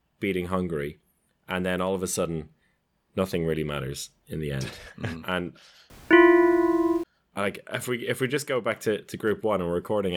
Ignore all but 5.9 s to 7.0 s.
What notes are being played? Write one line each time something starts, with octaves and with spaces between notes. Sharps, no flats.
E4 F4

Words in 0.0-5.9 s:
beating Hungary. And then all of a sudden, nothing really matters in the end. Mm-hmm. And